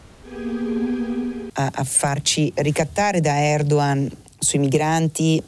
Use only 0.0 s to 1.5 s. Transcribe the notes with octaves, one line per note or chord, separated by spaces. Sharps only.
A#3 B3 G4 G#4 G5 G#5